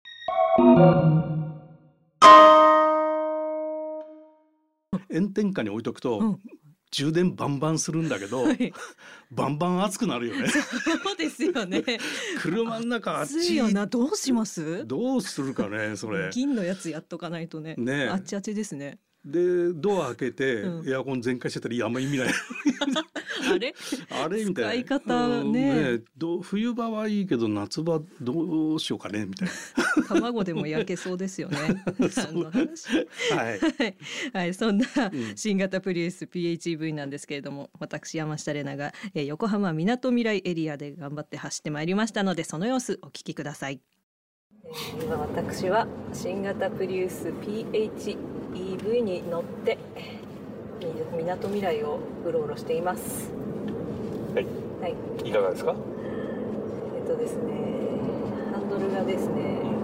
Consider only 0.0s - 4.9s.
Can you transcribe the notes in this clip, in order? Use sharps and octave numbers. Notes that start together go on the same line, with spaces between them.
A#6
E5 F#5 C#6
B3 F4 E5 A#5 D#6
E3 C5 C#5 F#5 D6 F6
D#3
D#4 C5 C6 D#6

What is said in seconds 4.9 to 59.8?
炎天下に置いとくと、充電バンバンするんだけど、はい、バンバン熱くなるよね。そうですよね。車の中暑いよな。どうします？どうするかね、それ。銀のやつやっとかないとね。ね、あっちあっちですね。でドア開けて、エアコン全開してたらあんま意味ないあれ？あれ？みたいな。使い方ね。ね。ど冬場はいいけど夏場どうしようかね？みたいな。卵でも焼けそうですよね。その話。はい、はい、そんな 新型プリウス PHEV なんですけれども私山下玲奈が、えー、横浜みなとみらいエリアで頑張って走ってまいりましたのでその様子お聞きください。今私は新型プリウス PHEV に乗って みなとみらいをうろうろしています。はい、はい、いかがですか？えっとですねハンドルがですね、